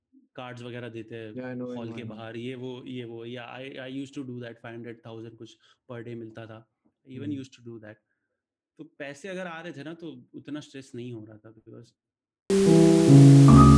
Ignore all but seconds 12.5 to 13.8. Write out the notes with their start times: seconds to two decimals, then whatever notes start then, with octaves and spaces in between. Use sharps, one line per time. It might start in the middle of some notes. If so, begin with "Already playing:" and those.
Already playing: G3
12.66 E3
13.07 C#3
13.48 D2 D6
13.56 D#6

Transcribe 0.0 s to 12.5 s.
कार्ड्स वगैरह देते हैं हॉल के बाहर ये वो ये वो या I I use to do that five hundred thousand कुछ पर डे मिलता था even use to do that तो पैसे अगर आ रहे थे ना तो उतना स्ट्रेस नहीं हो रहा था बिकॉज़